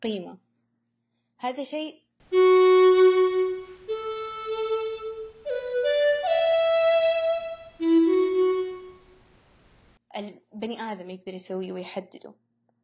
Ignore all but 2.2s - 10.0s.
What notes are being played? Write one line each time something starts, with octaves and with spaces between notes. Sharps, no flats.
F#4
A4
D5
B4
D5
F#5
E5
E4
F#4
F#4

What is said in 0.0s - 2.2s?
قيمة. هذا شيء